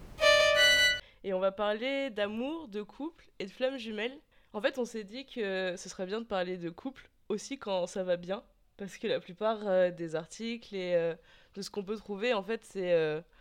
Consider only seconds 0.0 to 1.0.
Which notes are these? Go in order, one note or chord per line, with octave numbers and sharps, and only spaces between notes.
D5 D#5
F#6 B6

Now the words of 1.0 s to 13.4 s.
et on va parler d'amour, de couple et de flammes jumelles. En fait on s'est dit que ce serait bien de parler de couple aussi quand ça va bien, parce que la plupart euh, des articles et euh, de ce qu'on peut trouver en fait c'est euh,